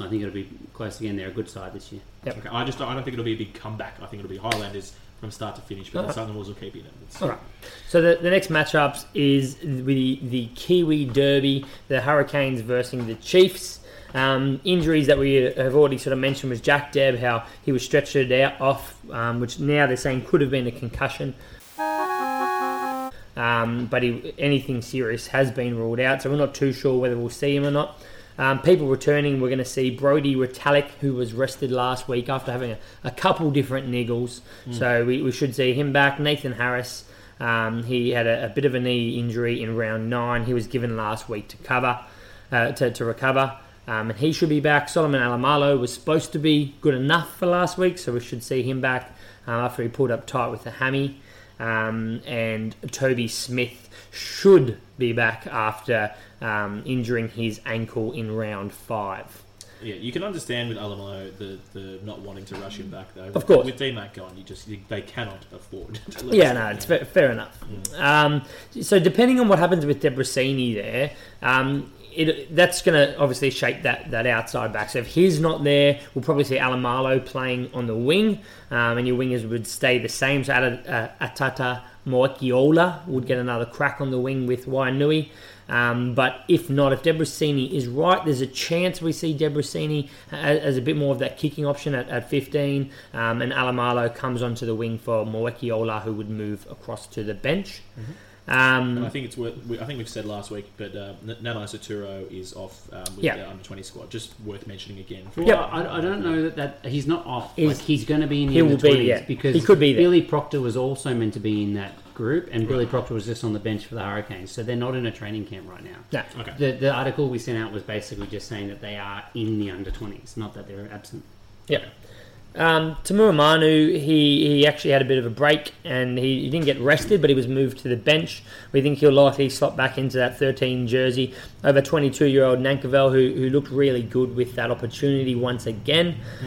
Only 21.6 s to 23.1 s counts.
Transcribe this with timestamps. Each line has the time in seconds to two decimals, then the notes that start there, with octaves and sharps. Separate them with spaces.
21.78 D#4 G#5
21.99 F#4
22.09 G#5
22.19 C4
22.40 F#4
22.60 C4
22.81 C4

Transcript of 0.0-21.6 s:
I think it'll be close again. They're a good side this year. Okay, I just don't, I don't think it'll be a big comeback. I think it'll be Highlanders from start to finish, but the Alright. Southern Wolves will keep in it. It's- All right. So the, the next matchups is the the Kiwi Derby, the Hurricanes versus the Chiefs. Um, injuries that we have already sort of mentioned was Jack Debb, how he was stretched out off, um, which now they're saying could have been a concussion,